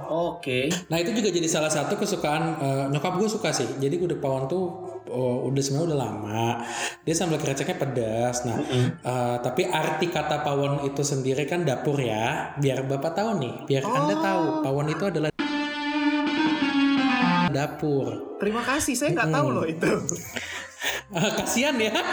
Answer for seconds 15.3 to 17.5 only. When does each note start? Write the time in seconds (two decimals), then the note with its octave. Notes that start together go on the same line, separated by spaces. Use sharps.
15.40 D4
16.27 D4
16.38 D#4
16.47 D4
16.62 C#4
16.98 C4
17.09 B3
17.22 F3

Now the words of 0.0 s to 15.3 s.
Oke Nah itu juga jadi salah satu kesukaan eh, nyokap gue suka sih. Jadi gudeg pawon tuh oh, udah sebenarnya udah lama. Dia sambal kreceknya pedas. Nah eh, tapi arti kata pawon itu sendiri kan dapur ya. Biar bapak tahu nih. Biar anda tahu pawon itu adalah